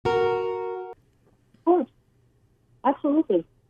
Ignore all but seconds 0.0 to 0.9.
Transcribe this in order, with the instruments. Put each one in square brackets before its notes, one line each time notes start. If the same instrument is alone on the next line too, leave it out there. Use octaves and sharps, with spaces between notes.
[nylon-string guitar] F#4 A#4